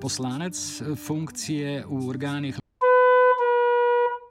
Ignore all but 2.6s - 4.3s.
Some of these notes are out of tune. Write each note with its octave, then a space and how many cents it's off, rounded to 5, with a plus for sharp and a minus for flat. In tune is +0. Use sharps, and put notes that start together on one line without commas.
B4 +25
B4 -40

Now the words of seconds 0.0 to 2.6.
poslanec funkcije v organih